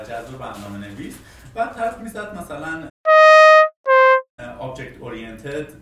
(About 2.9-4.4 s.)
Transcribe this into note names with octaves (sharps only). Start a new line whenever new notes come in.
D#5
C5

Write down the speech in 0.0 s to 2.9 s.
جذب برنامه نویس بعد طرف می‌زد مثلا